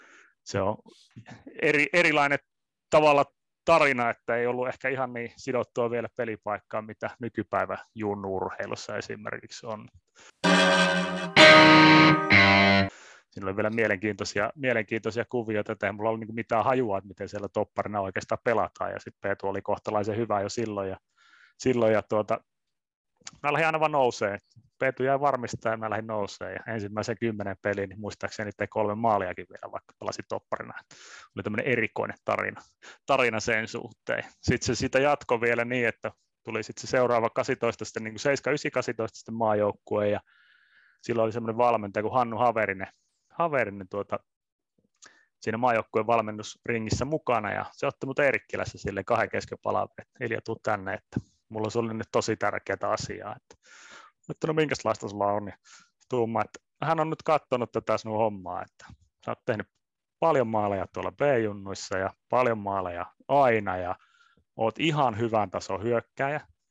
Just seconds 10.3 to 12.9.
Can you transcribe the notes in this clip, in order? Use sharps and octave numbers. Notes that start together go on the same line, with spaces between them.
F2
D#3 F#3 G3 D#4
G2